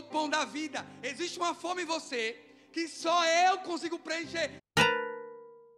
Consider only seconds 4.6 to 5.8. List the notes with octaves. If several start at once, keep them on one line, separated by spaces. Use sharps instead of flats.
A#4 B4 A5 A#5